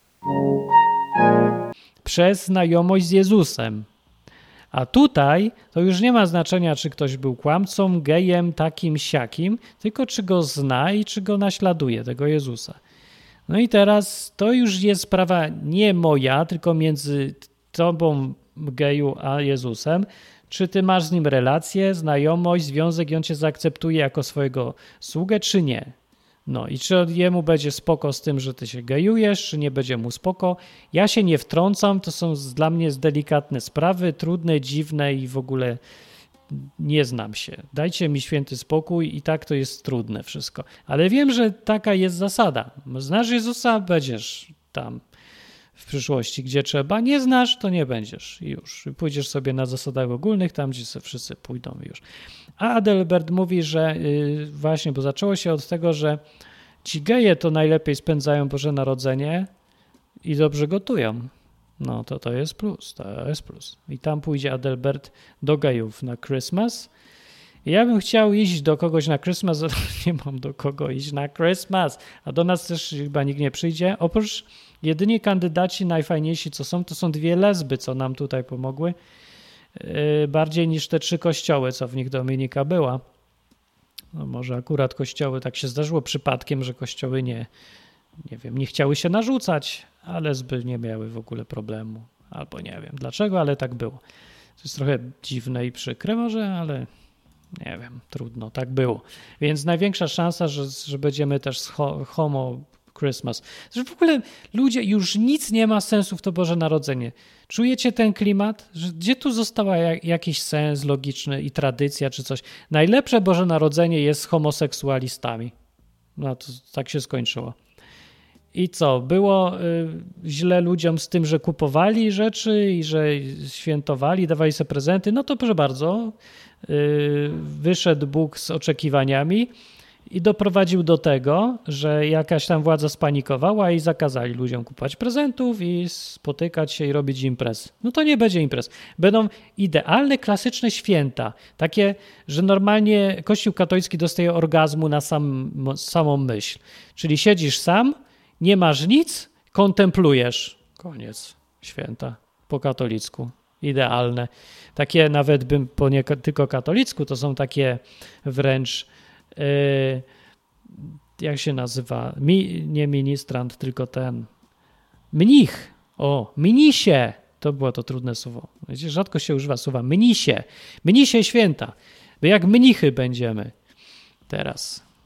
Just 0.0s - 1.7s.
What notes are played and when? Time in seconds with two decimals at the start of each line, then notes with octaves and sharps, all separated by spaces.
0.23 F#2 C#3 G#3 A#5
0.70 A#5
1.14 A#2 F3 G#3 G#5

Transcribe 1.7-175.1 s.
przez znajomość z Jezusem. A tutaj to już nie ma znaczenia, czy ktoś był kłamcą, gejem, takim, siakim, tylko czy go zna i czy go naśladuje, tego Jezusa. No i teraz to już jest sprawa nie moja, tylko między tobą, geju, a Jezusem. Czy ty masz z nim relację, znajomość, związek i on cię zaakceptuje jako swojego sługę, czy nie? No i czy jemu będzie spoko z tym, że ty się gejujesz, czy nie będzie mu spoko? Ja się nie wtrącam, to są dla mnie delikatne sprawy, trudne, dziwne i w ogóle nie znam się. Dajcie mi święty spokój i tak to jest trudne wszystko. Ale wiem, że taka jest zasada. Znasz Jezusa, będziesz tam w przyszłości, gdzie trzeba. Nie znasz, to nie będziesz i już. Pójdziesz sobie na zasadach ogólnych, tam gdzie sobie wszyscy pójdą już. A Adelbert mówi, że yy, właśnie, bo zaczęło się od tego, że ci geje to najlepiej spędzają Boże Narodzenie i dobrze gotują. No to to jest plus, to jest plus. I tam pójdzie Adelbert do gejów na Christmas. Ja bym chciał iść do kogoś na Christmas, ale nie mam do kogo iść na Christmas. A do nas też chyba nikt nie przyjdzie. Oprócz jedynie kandydaci najfajniejsi, co są, to są dwie lesby, co nam tutaj pomogły. Yy, bardziej niż te trzy kościoły, co w nich Dominika była. No może akurat kościoły tak się zdarzyło przypadkiem, że kościoły nie, nie wiem, nie chciały się narzucać, a lesby nie miały w ogóle problemu. Albo nie wiem dlaczego, ale tak było. To jest trochę dziwne i przykre może, ale nie wiem, trudno, tak było. Więc największa szansa, że, że będziemy też homo Christmas. Że w ogóle ludzie, już nic nie ma sensu w to Boże Narodzenie. Czujecie ten klimat? Że gdzie tu została jak, jakiś sens logiczny i tradycja czy coś? Najlepsze Boże Narodzenie jest z homoseksualistami. No to tak się skończyło. I co? Było y, źle ludziom z tym, że kupowali rzeczy i że świętowali, dawali sobie prezenty. No to proszę bardzo, y, wyszedł Bóg z oczekiwaniami i doprowadził do tego, że jakaś tam władza spanikowała i zakazali ludziom kupować prezentów i spotykać się i robić imprez. No to nie będzie imprez. Będą idealne, klasyczne święta. Takie, że normalnie Kościół katolicki dostaje orgazmu na sam, samą myśl. Czyli siedzisz sam, nie masz nic, kontemplujesz. Koniec święta po katolicku. Idealne. Takie nawet bym po nie tylko katolicku, to są takie wręcz jak się nazywa? Mi, nie ministrant, tylko ten mnich. O, mnisie. To było to trudne słowo. Wiecie, rzadko się używa słowa mnisie. Mnisie święta. Bo jak mnichy będziemy teraz.